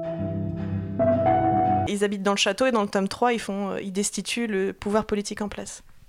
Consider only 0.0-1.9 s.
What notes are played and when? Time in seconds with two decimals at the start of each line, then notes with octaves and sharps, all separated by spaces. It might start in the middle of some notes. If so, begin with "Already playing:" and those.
Already playing: E3 E5
0.19 G2
0.45 G2
0.72 G2
0.99 B2 E5
1.26 E4 F#5
1.52 G2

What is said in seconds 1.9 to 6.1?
ils habitent dans le château et dans le tome 3, ils font, euh, ils destituent le pouvoir politique en place.